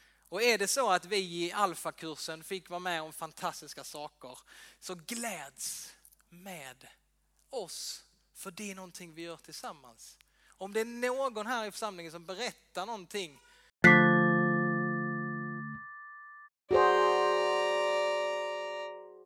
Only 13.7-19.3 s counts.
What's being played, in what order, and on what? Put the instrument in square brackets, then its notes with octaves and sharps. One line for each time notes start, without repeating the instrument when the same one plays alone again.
[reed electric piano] D3 A3 [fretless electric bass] F3 [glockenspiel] D6 A6 [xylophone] F#6 B6 C7
[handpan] F#4 G#4 C5 [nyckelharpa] D5 A#5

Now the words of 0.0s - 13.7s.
Och är det så att vi i alfakursen fick vara med om fantastiska saker, så gläds med oss. För det är någonting vi gör tillsammans. Om det är någon här i församlingen som berättar någonting